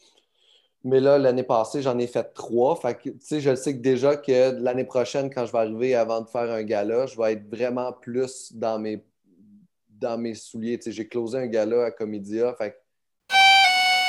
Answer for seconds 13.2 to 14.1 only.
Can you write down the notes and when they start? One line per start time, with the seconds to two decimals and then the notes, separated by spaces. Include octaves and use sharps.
13.32 G5
13.64 F#5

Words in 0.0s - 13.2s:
Mais là, l'année passée, j'en ai fait trois. Fait que, je sais que déjà que l'année prochaine, quand je vais arriver avant de faire un gala, je vais être vraiment plus dans mes, dans mes souliers. J'ai closé un gala à Comédia. Fait